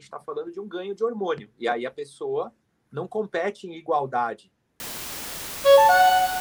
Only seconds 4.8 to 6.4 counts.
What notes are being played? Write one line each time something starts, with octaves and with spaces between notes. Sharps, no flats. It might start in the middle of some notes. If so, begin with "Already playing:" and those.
C#5
A5
F#5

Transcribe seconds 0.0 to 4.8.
está falando de um ganho de hormônio. E aí a pessoa não compete em igualdade